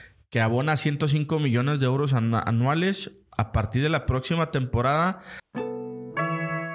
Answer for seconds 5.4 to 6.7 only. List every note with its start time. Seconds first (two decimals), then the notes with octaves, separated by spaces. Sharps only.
5.55 C2 B3 A4 B4 A5
6.17 D#3 E3 C#5 E5